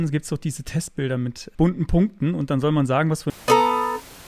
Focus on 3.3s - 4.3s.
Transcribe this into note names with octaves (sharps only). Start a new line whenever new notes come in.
B3 A4 A#5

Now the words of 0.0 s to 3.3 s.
Es gibt doch diese Testbilder mit bunten Punkten und dann soll man sagen, was für